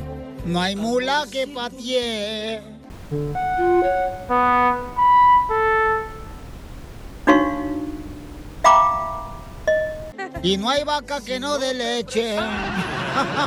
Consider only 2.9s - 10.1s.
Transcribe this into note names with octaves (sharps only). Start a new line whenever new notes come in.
D3
F#5
F4
C#5
B3
B5
A4
D4 D#4 F#4 C#5 F5 C#6
E5 F5 G5 A#5 B5 D6
D#5